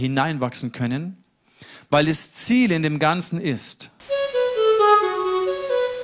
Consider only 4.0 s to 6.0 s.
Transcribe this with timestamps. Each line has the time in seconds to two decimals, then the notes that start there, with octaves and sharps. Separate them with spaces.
4.10 C#5
4.33 B4
4.55 A4
4.78 G#4
5.02 F#4
5.24 F#4
5.46 C#5
5.61 C#5
5.70 B4